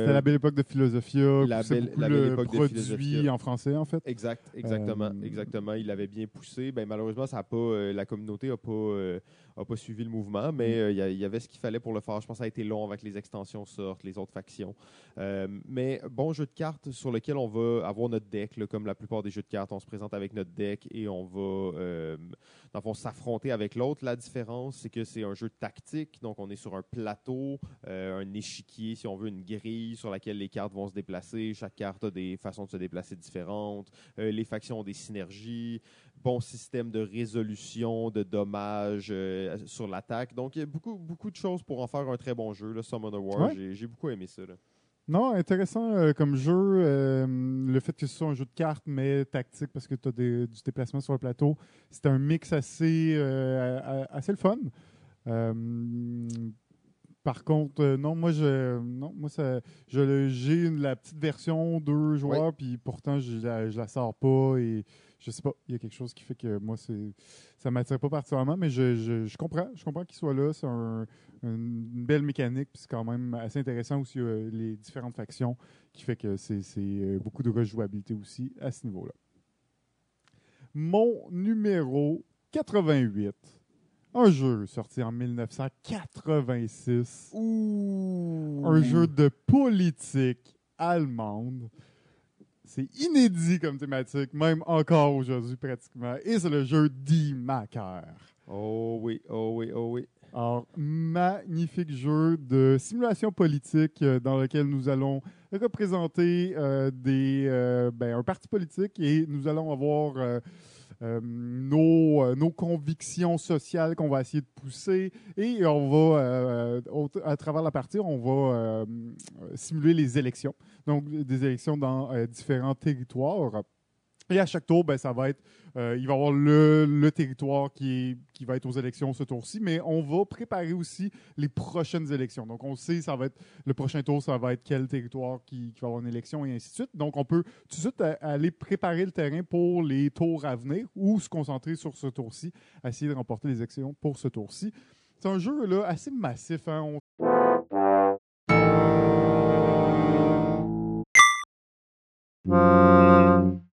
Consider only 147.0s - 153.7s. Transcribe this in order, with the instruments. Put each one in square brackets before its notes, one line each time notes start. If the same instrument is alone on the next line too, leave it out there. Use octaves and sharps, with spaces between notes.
[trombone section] E2 B2 E3 F3 A3 B3
G2
[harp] A1 E6 C#7 [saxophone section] G2 D3 D#3
[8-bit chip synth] D6 B6 C7
[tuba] F#2 [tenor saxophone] F3